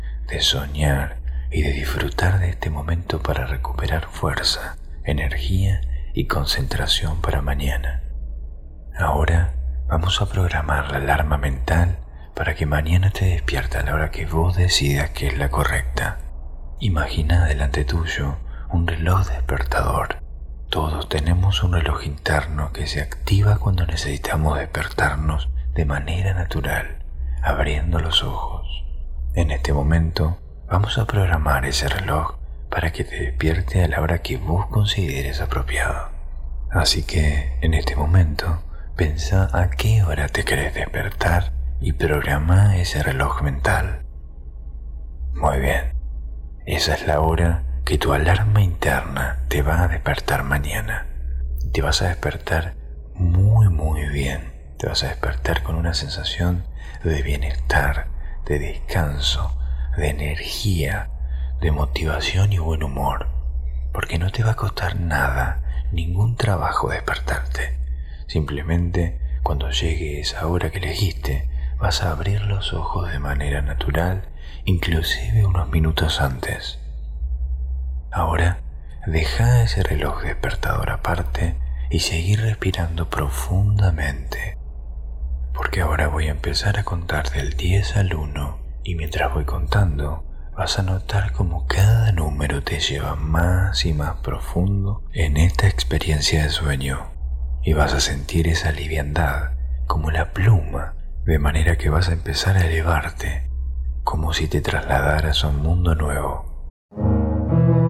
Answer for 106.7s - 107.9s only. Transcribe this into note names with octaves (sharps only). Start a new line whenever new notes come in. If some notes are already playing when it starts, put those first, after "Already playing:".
D#2 G#2
B2 E3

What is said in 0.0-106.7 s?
de soñar y de disfrutar de este momento para recuperar fuerza, energía y concentración para mañana. Ahora vamos a programar la alarma mental para que mañana te despierta a la hora que vos decidas que es la correcta. Imagina delante tuyo un reloj despertador. Todos tenemos un reloj interno que se activa cuando necesitamos despertarnos de manera natural, abriendo los ojos. En este momento vamos a programar ese reloj para que te despierte a la hora que vos consideres apropiado. Así que en este momento, pensa a qué hora te querés despertar y programa ese reloj mental. Muy bien, esa es la hora que tu alarma interna te va a despertar mañana. Te vas a despertar muy, muy bien. Te vas a despertar con una sensación de bienestar, de descanso, de energía, de motivación y buen humor. Porque no te va a costar nada, ningún trabajo despertarte. Simplemente cuando llegue esa hora que elegiste, vas a abrir los ojos de manera natural, inclusive unos minutos antes. Ahora, deja ese reloj despertador aparte y seguir respirando profundamente, porque ahora voy a empezar a contar del 10 al 1 y mientras voy contando, vas a notar como cada número te lleva más y más profundo en esta experiencia de sueño. Y vas a sentir esa liviandad como la pluma de manera que vas a empezar a elevarte, como si te trasladaras a un mundo nuevo,